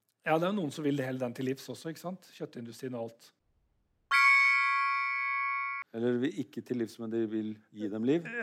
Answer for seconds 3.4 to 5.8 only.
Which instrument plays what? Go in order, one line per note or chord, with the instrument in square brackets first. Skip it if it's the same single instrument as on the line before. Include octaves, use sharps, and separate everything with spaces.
[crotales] C#6 F6 G#6 B6 C#7 D7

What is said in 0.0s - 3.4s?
Ja, det er noen som vil hele den til livs også. ikke sant? Kjøttindustrien og alt.